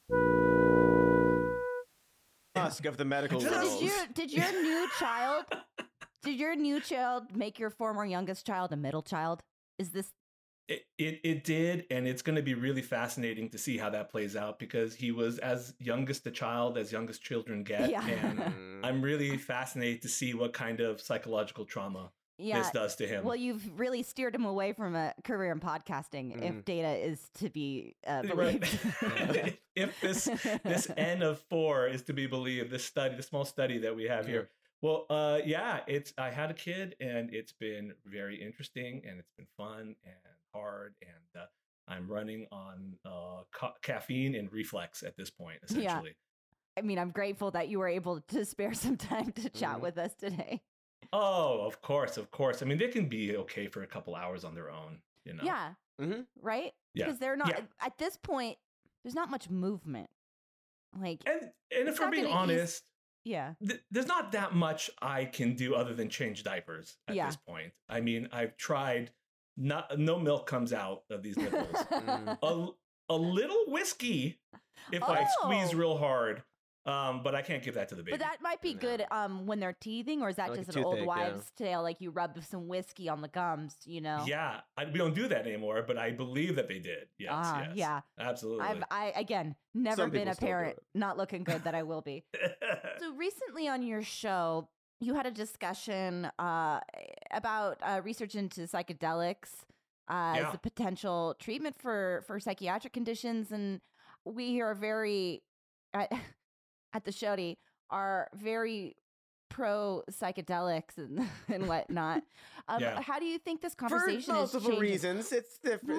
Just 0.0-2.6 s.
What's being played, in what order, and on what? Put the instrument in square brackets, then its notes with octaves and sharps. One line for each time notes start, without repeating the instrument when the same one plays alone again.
[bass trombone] A#1 [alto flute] B4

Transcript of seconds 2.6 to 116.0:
Musk of the medical So So did your did your new child did your new child make your former youngest child a middle child? Is this It, it it did, and it's going to be really fascinating to see how that plays out because he was as youngest a child as youngest children get, Yeah. and Mm. I'm really fascinated to see what kind of psychological trauma yeah? this does to him. Well, you've really steered him away from a career in podcasting, if Mhm. data is to be uh, Right. believed. if this this n of four is to be believed, this study, the small study that we have here. Well, uh, yeah, it's I had a kid, and it's been very interesting, and it's been fun and hard, and uh, I'm running on uh, ca- caffeine and reflex at this point, essentially. Yeah. essentially. I mean, I'm grateful that you were able to spare some time to chat Mhm. with us today. Oh, of course, of course. I mean, they can be okay for a couple hours on their own, you know. Yeah. Mhm. Right? Yeah. Because they're not Yeah. at this point. There's not much movement. Like, And and if we're being gonna ease- honest, yeah, th- there's not that much I can do other than change diapers at Yeah. this point. I mean, I've tried. Not no milk comes out of these nipples. Mm. a, a little whiskey if I squeeze Oh. real hard. Um, but I can't give that to the baby. but that might be No. good um when they're teething, or is that Like a just an old toothache, yeah. wives' tale? Like you rub some whiskey on the gums, you know? yeah, I, we don't do that anymore. But I believe that they did. Yes, Ah, yes, yeah. absolutely. I've I again never Some been a parent. Not looking good that I will be. So recently on your show, you had a discussion uh, about uh, research into psychedelics uh, Yeah. as a potential treatment for for psychiatric conditions, and we here are very at, at the Shody are very pro psychedelics and and whatnot. Um, Yeah. How do you think this conversation is multiple changing? reasons, it's different.